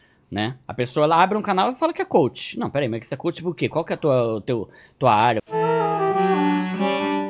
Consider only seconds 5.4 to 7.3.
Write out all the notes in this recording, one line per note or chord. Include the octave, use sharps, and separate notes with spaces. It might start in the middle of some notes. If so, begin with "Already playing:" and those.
E3 A4
A#4
G#4
G4
F#3 G4
D4
G3 C#4
D4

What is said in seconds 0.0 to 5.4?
né? A pessoa ela abre um canal e fala que é coach. Não, peraí, mas você é coach por quê? Qual que é a tua, teu, tua área?